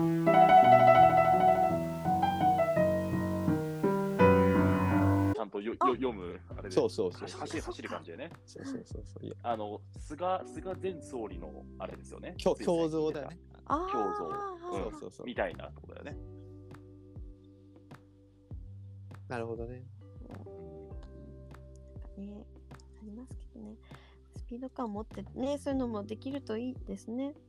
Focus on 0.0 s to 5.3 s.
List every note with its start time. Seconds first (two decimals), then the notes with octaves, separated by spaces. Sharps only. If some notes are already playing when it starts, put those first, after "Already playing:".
Already playing: E3
0.26 G3 E5
0.34 F#5
0.41 E5
0.49 F#5
0.56 E5
0.62 B2 F#5
0.72 E5
0.79 F#5
0.87 E5
0.95 F#5
0.98 E2 E5
1.09 F#5
1.17 E5
1.25 F#5
1.32 F#3 E5
1.40 F#5
1.48 E5
1.55 F#5
1.63 E5
1.69 E2
2.05 F#1 F#5
2.22 G5
2.41 D#3 F#5
2.58 E5
2.76 F#1 D#5
3.12 F#1
3.48 D#3
3.83 G3
4.19 F#2 B4
4.55 G1
4.90 G2